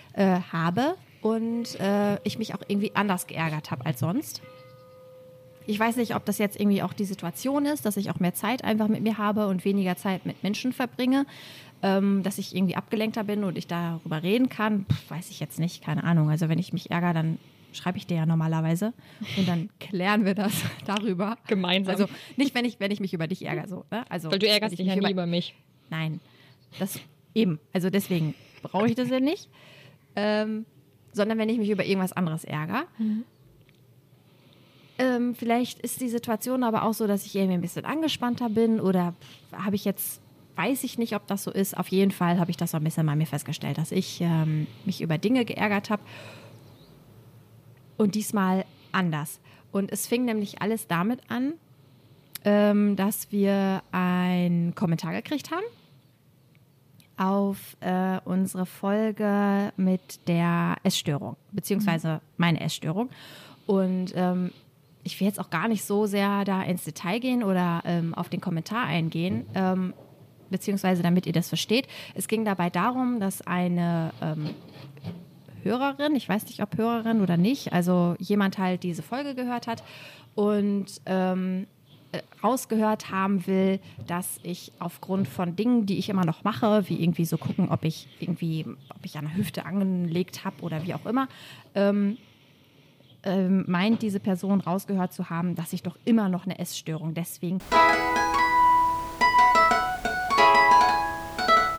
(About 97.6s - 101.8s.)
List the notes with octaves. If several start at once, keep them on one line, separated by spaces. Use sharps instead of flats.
E4 G#4 B4 E5
G#5
F#5
G#5
C#6
B5
B5
F#5
E5
F#5
F#5
C#6
E4 G#4 C#5 B5
B5
G#5
F#5
G#5
F#5
E5
F#5